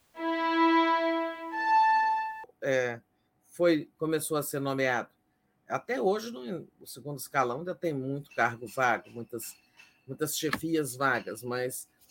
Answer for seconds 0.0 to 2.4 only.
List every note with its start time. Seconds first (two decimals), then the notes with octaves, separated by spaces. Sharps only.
0.19 E4
1.55 A5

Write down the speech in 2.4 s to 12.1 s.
é, foi, começou a ser nomeado. Até hoje, no, o segundo escalão ainda tem muito cargo vago, muitas, muitas chefias vagas, mas,